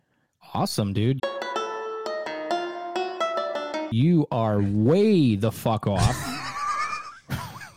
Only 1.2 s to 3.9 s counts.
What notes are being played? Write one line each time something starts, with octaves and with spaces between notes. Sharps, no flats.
C#5
B4
A4
D#5
D#3
F4
F#4
E5
D5
D4
D#4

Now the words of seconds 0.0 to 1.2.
Awesome, dude.